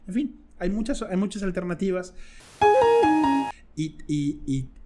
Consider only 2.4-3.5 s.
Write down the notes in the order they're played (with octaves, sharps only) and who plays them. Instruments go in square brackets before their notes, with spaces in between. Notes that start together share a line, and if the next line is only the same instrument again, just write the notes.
[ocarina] G#4 [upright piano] G#5
[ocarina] C5
[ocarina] A#4 [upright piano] A#5
[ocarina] D#4 [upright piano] G#5
[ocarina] C#4 [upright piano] A#5